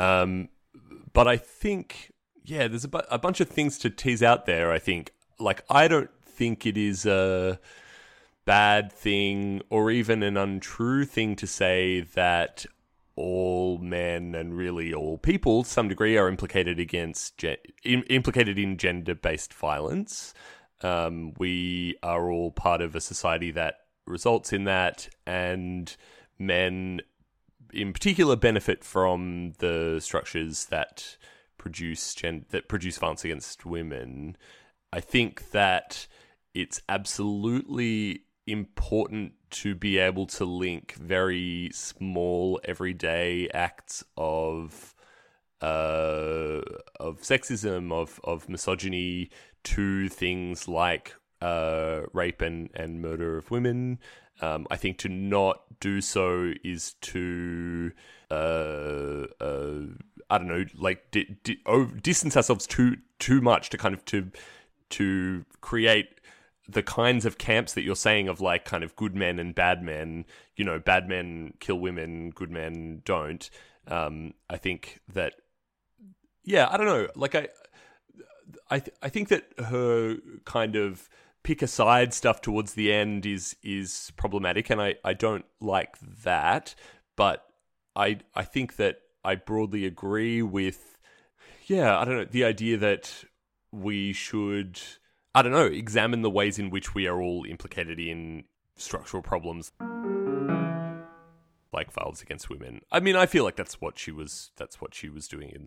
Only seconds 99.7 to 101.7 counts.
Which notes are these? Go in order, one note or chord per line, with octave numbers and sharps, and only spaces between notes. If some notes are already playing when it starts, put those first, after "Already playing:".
A#3
G3
C#3
E3